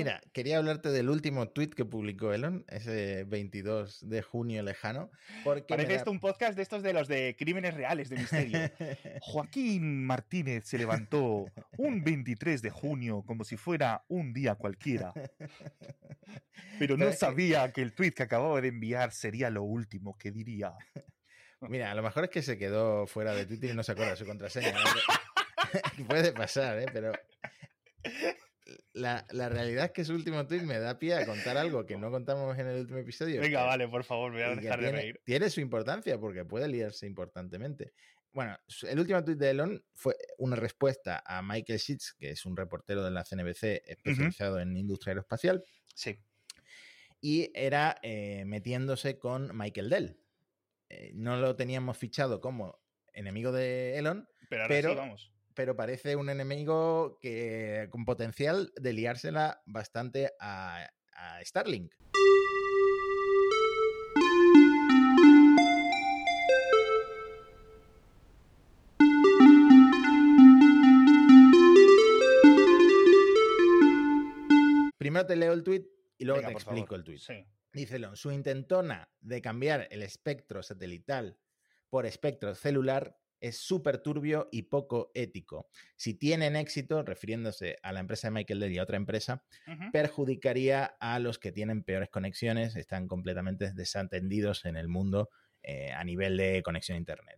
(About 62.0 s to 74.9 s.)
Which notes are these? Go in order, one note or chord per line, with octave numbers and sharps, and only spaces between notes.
G4
A4
D4
F4
D4
C4
F4
D4
F5
G5
F5
C5
A4
D4
G4
C4
D4
C4
F4
D4
C4
D4
C4
D4
C4
F4
G4
G4
A4
C5
D4
G4
F4
F4
G4
F4
G4
A4
F4
D4
D4